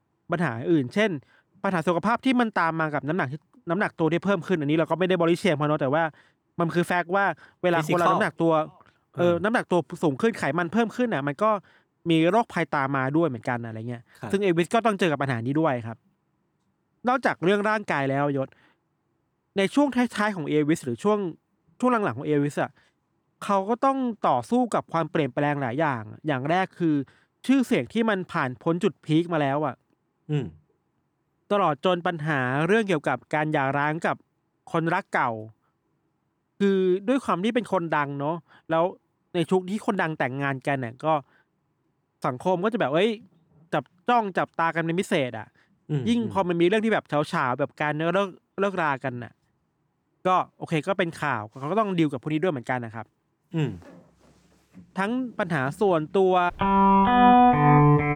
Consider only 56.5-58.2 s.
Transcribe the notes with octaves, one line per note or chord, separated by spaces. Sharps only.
G3
B3
D3
D3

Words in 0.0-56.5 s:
ปัญหาอื่น เช่นปัญหาสุขภาพที่มันตามมากับน้ำหนักที่น้ำหนักตัวที่เพิ่มขึ้นอันนี้เราก็ไม่ได้บริเชียมพอเนอะแต่ว่ามันคือแฟกต์ว่า เวลาคนเรา Physical น้ำหนักตัว เอออืมน้ำหนักตัวสูงขึ้นไขมันเพิ่มขึ้นอะ มันก็มีโรคภัยตามมาด้วยเหมือนกันอะไรเงี้ยครับซึ่งเอวิสก็ต้องเจอกับปัญหานี้ด้วยครับนอกจากเรื่องร่างกายแล้วยศในช่วงท้ายๆของเอวิสหรือช่วงช่วงหลังๆของเอวิสอะเขาก็ต้องต่อสู้กับความเปลี่ยนแปลงหลายอย่าง อย่างแรกคือชื่อเสียงที่มันผ่านพ้นจุดพีคมาแล้วอะอืมตลอดจนปัญหาเรื่องเกี่ยวกับการหย่าร้างกับคนรักเก่าคือด้วยความที่เป็นคนดังเนาะแล้วในชุกที่คนดังแต่งงานกันเนี่ยก็สังคมก็จะแบบเอ้ยจับจ้องจับตากันเป็นพิเศษอะอืมยิ่งพอมันมีเรื่องที่แบบเฉาๆแบบการเลิกเลิกรากันน่ะก็โอเคก็เป็นข่าวเขาก็ต้องดีลกับพวกนี้ด้วยเหมือนกันนะครับอืมทั้งปัญหาส่วนตัว